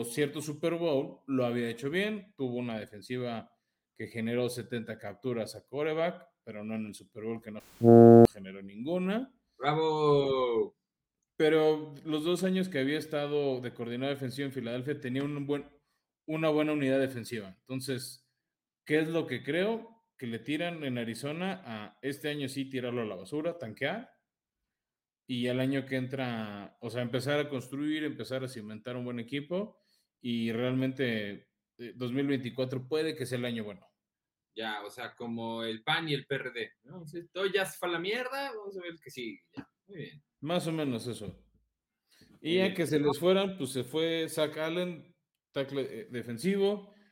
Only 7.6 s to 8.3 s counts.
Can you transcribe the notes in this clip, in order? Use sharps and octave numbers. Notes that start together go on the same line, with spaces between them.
A#2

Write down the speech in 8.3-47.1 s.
generó ninguna. ¡Bravo! Pero los dos años que había estado de coordinador defensivo en Filadelfia tenía un buen, una buena unidad defensiva. Entonces, ¿qué es lo que creo? Que le tiran en Arizona a este año sí tirarlo a la basura, tanquear. Y el año que entra, o sea, empezar a construir, empezar a cimentar un buen equipo. Y realmente eh, 2024 puede que sea el año bueno. Ya, o sea, como el PAN y el PRD. todo ya se fue a la mierda, vamos a ver que. Ya. Muy bien. Más o menos eso. Y ya que se les fueran, pues se fue Zach Allen, tackle eh, defensivo,